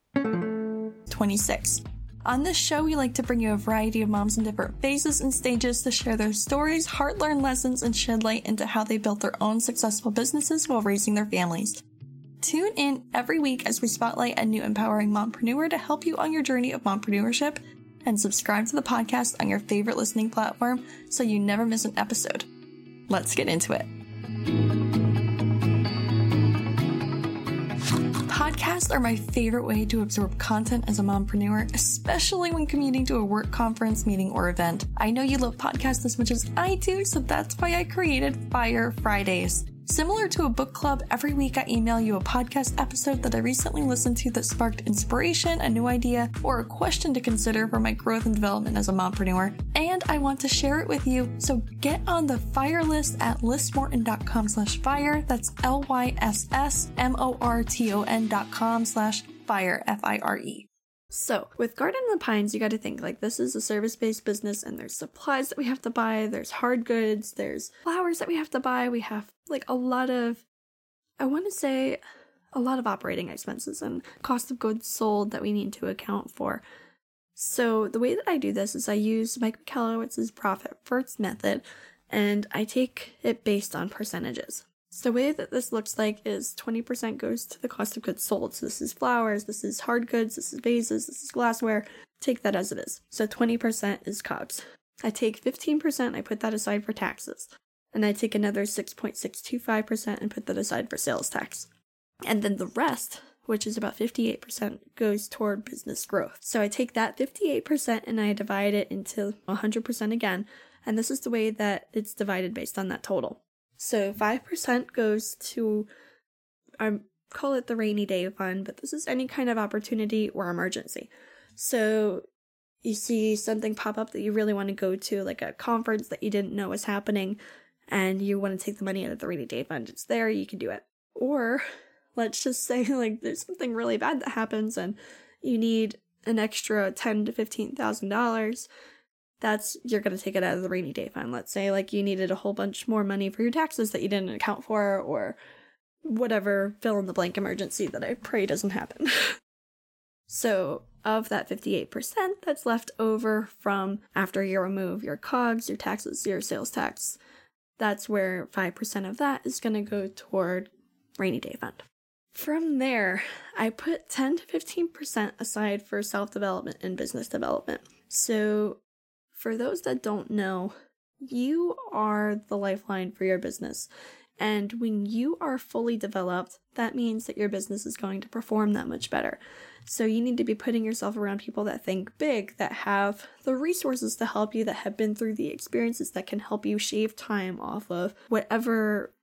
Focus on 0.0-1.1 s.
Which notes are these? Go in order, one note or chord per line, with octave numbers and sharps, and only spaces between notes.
C#4
A3
F3
A3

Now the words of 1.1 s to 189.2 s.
26. On this show, we like to bring you a variety of moms in different phases and stages to share their stories, heart learned lessons, and shed light into how they built their own successful businesses while raising their families. Tune in every week as we spotlight a new empowering mompreneur to help you on your journey of mompreneurship and subscribe to the podcast on your favorite listening platform so you never miss an episode. Let's get into it. Podcasts are my favorite way to absorb content as a mompreneur, especially when commuting to a work conference, meeting, or event. I know you love podcasts as much as I do, so that's why I created Fire Fridays. Similar to a book club, every week I email you a podcast episode that I recently listened to that sparked inspiration, a new idea, or a question to consider for my growth and development as a mompreneur. And I want to share it with you. So get on the fire list at lyssmorton.com slash fire. That's L-Y-S-S-M-O-R-T-O-N dot com slash fire, F-I-R-E. So, with Garden in the Pines, you got to think like this is a service based business and there's supplies that we have to buy, there's hard goods, there's flowers that we have to buy, we have like a lot of, I want to say, a lot of operating expenses and cost of goods sold that we need to account for. So, the way that I do this is I use Mike Michalowicz's profit first method and I take it based on percentages. So the way that this looks like is 20% goes to the cost of goods sold. So this is flowers, this is hard goods, this is vases, this is glassware. Take that as it is. So 20% is COGS. I take 15%, I put that aside for taxes. And I take another 6.625% and put that aside for sales tax. And then the rest, which is about 58%, goes toward business growth. So I take that 58% and I divide it into 100% again. And this is the way that it's divided based on that total. So 5% goes to, I call it the rainy day fund, but this is any kind of opportunity or emergency. So you see something pop up that you really want to go to, like a conference that you didn't know was happening, and you want to take the money out of the rainy day fund. It's there, you can do it. Or let's just say like there's something really bad that happens and you need an extra ten to fifteen thousand dollars that's you're going to take it out of the rainy day fund. Let's say like you needed a whole bunch more money for your taxes that you didn't account for or whatever fill in the blank emergency that I pray doesn't happen. so, of that 58% that's left over from after you remove your COGS, your taxes, your sales tax, that's where 5% of that is going to go toward rainy day fund. From there, I put 10 to 15% aside for self development and business development. So for those that don't know, you are the lifeline for your business. And when you are fully developed, that means that your business is going to perform that much better. So you need to be putting yourself around people that think big, that have the resources to help you, that have been through the experiences that can help you shave time off of whatever